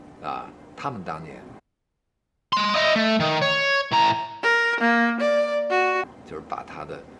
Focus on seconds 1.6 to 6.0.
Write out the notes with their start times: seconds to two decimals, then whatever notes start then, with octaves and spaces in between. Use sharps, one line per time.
2.53 D#5 C6
2.76 E4 D#5
2.96 A3
3.20 D#3
3.42 C#5
3.92 A2 A#5
4.43 A#4
4.81 A#3
5.21 D5
5.70 F#4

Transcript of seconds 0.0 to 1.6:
啊，他们当年